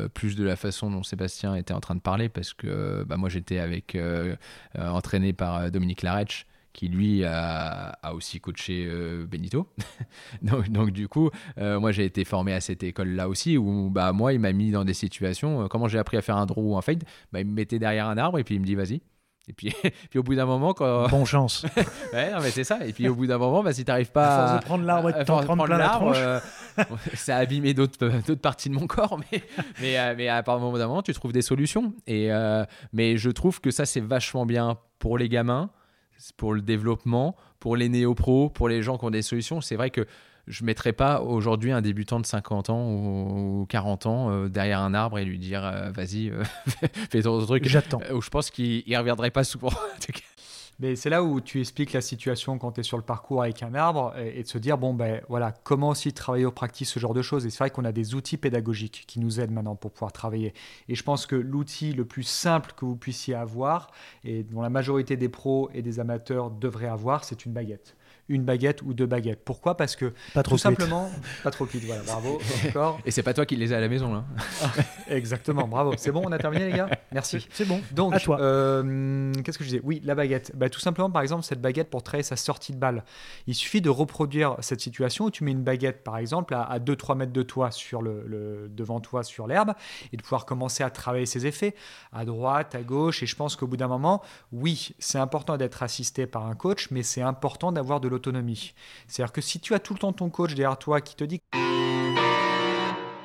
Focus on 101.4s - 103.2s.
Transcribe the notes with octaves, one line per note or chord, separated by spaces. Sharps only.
C3 F4 B5
F#3 D#4 A#4 D5